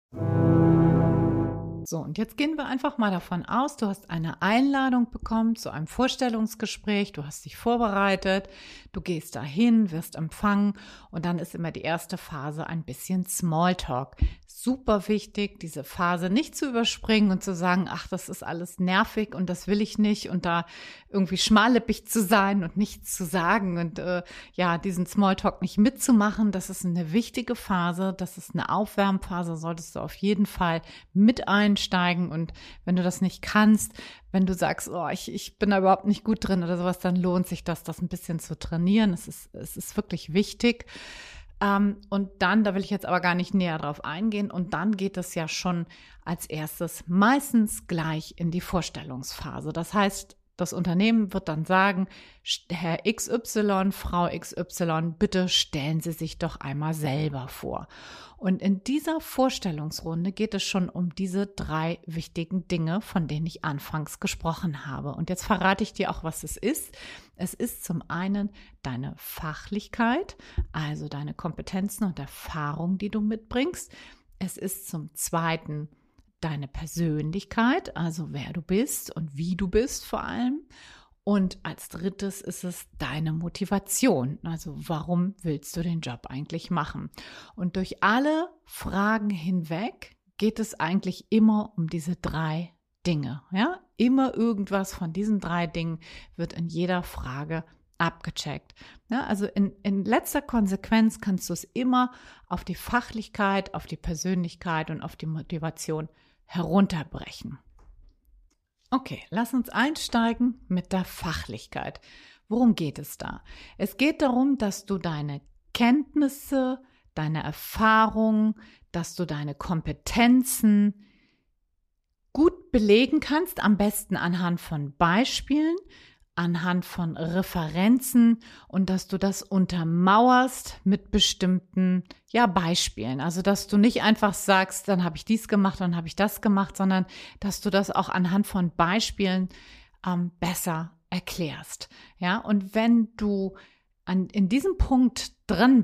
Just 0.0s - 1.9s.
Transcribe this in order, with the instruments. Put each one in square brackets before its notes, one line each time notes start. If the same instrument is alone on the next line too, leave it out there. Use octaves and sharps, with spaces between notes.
[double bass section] G#1 C3 E3